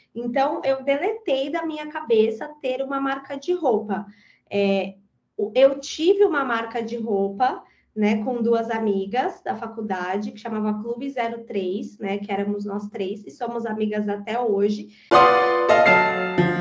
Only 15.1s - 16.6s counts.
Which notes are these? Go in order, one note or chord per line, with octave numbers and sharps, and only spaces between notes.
F4 B4 D5 F#5 C6 D#6
A4 D#5 F5
F#3 A5 F6 C7
F3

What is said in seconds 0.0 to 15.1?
Então, eu deletei da minha cabeça ter uma marca de roupa. É, eu tive uma marca de roupa, né, com duas amigas da faculdade, que chamava Clube 03, né, que éramos nós três, e somos amigas até hoje.